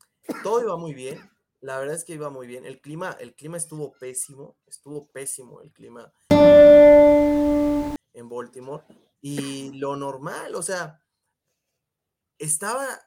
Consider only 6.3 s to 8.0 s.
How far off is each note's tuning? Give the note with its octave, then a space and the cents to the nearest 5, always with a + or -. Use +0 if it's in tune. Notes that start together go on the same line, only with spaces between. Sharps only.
D4 +0